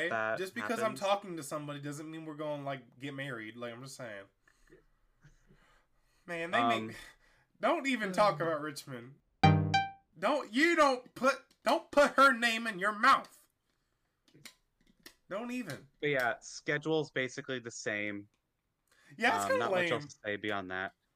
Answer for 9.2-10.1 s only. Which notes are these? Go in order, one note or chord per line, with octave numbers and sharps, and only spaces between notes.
G2 D#3 G5
G5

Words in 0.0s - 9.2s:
if that Just because happens. I'm talking to somebody doesn't mean we're going like get married. Like I'm just saying. Man, they Um, make. Don't even talk about Richmond.